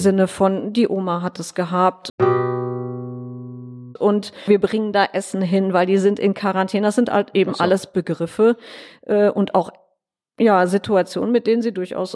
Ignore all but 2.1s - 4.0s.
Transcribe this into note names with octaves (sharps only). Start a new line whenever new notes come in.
B2 G4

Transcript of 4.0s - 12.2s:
und wir bringen da Essen hin, weil die sind in Quarantäne. Das sind halt eben so. alles Begriffe äh, und auch ja, Situationen, mit denen sie durchaus